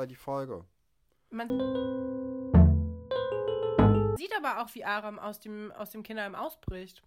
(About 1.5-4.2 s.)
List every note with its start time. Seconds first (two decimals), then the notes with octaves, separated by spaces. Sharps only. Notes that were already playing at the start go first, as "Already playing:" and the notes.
Already playing: G#1 G#2 C4 B4
1.60 C5
1.75 B4
2.54 E2 D3 F3 A3
3.11 C5
3.16 B4
3.32 G#4
3.48 A4
3.63 A4
3.78 A1 G#2 G#3 B3 D4 A4
3.95 G#4